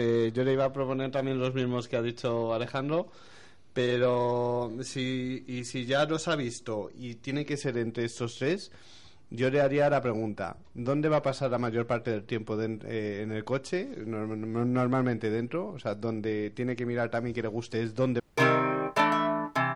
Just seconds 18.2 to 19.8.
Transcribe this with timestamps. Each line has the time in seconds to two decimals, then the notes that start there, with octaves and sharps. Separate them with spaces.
18.37 C3 D#3 G3 C4 A#4
18.96 E3 A3 D4 D5
19.12 E5
19.55 C3 E3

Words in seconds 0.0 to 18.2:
Eh, yo le iba a proponer también los mismos que ha dicho Alejandro, pero si, y si ya los ha visto y tiene que ser entre estos tres, yo le haría la pregunta, ¿dónde va a pasar la mayor parte del tiempo eh, en el coche? Norm- normalmente dentro, o sea, donde tiene que mirar también que le guste es dónde